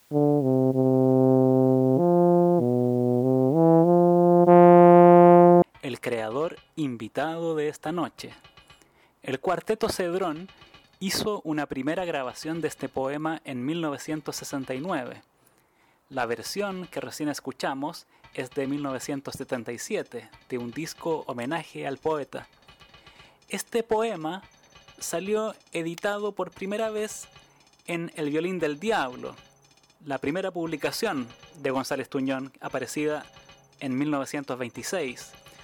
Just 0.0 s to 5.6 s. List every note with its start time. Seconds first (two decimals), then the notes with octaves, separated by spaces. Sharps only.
0.12 D3
0.43 C3
0.74 C3
1.98 F3
2.60 B2
3.23 C3
3.54 E3
3.85 F3
4.47 F3